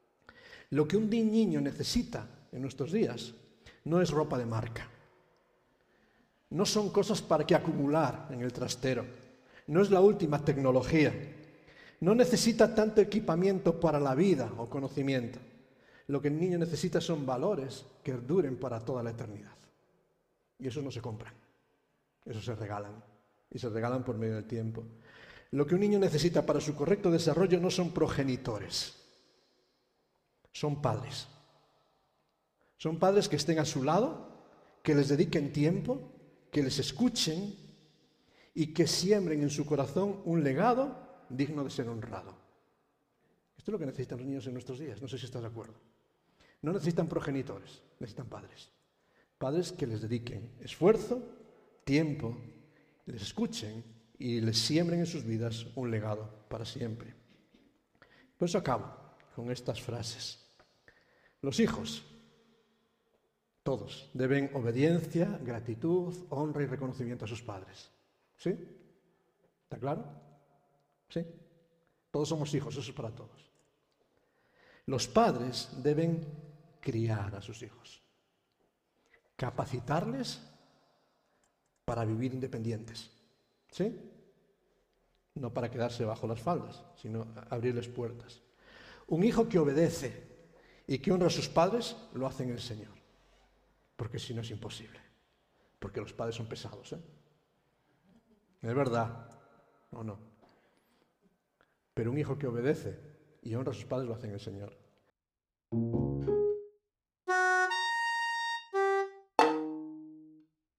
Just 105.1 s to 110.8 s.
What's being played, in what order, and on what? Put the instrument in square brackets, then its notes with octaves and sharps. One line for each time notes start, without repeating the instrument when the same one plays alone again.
[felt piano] A#2
C#2
G#4
[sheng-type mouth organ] F#4
A#5
G4
[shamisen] D#3 A5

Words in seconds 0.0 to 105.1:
Lo que un niño necesita en nuestros días no es ropa de marca. No son cosas para que acumular en el trastero. No es la última tecnología. No necesita tanto equipamiento para la vida o conocimiento. Lo que el niño necesita son valores que duren para toda la eternidad. Y eso no se compran. Eso se regalan. Y se regalan por medio del tiempo. Lo que un niño necesita para su correcto desarrollo no son progenitores, son padres. Son padres que estén a su lado, que les dediquen tiempo, que les escuchen y que siembren en su corazón un legado digno de ser honrado. Esto es lo que necesitan los niños en nuestros días, no sé si estás de acuerdo. No necesitan progenitores, necesitan padres. Padres que les dediquen esfuerzo, tiempo, les escuchen y les siembren en sus vidas un legado para siempre. Por eso acabo con estas frases. Los hijos, todos, deben obediencia, gratitud, honra y reconocimiento a sus padres. ¿Sí? ¿Está claro? ¿Sí? Todos somos hijos, eso es para todos. Los padres deben criar a sus hijos, capacitarles para vivir independientes. ¿Sí? No para quedarse bajo las faldas, sino abrirles puertas. Un hijo que obedece y que honra a sus padres, lo hace en el Señor. Porque si no es imposible. Porque los padres son pesados. ¿eh? Es verdad. No, no. Pero un hijo que obedece y honra a sus padres lo hace en el Señor.